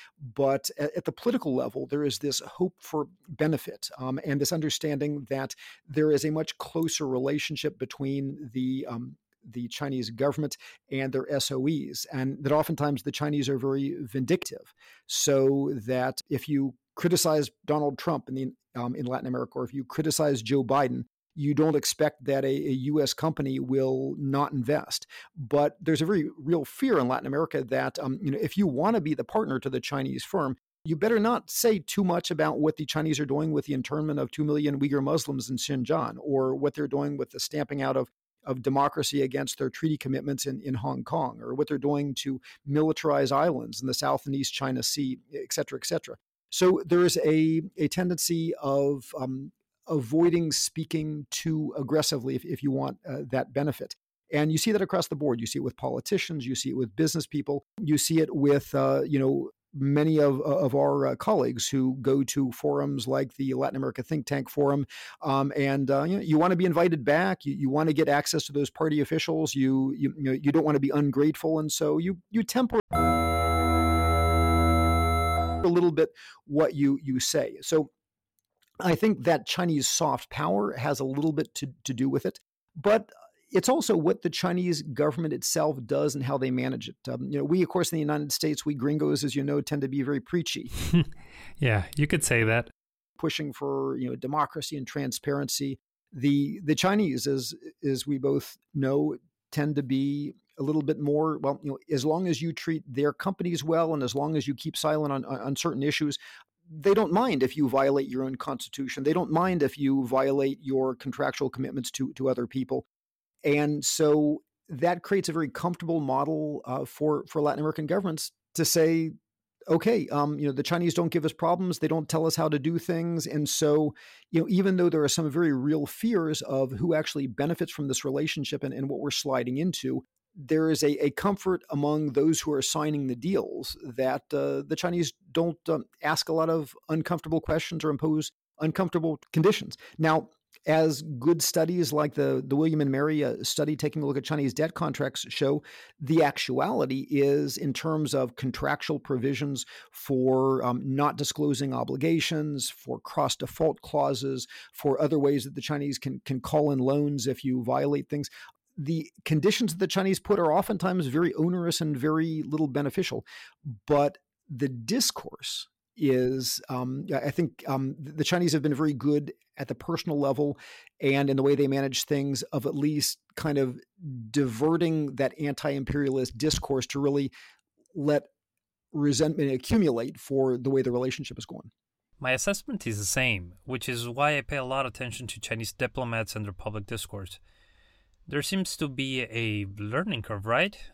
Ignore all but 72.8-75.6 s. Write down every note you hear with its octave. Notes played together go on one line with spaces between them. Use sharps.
E2 F5 E6